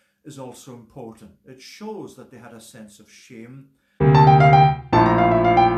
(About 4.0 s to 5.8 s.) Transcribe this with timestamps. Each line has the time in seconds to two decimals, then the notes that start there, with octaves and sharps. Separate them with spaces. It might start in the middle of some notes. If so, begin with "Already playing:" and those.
Already playing: D2 C3 G3 A#3
4.15 A5
4.27 G5
4.40 F5
4.53 G5
4.93 A#1 A2 F3 A5
5.06 A#5
5.18 F5
5.31 E5
5.45 F5
5.57 G5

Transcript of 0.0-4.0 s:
is also important. It shows that they had a sense of shame,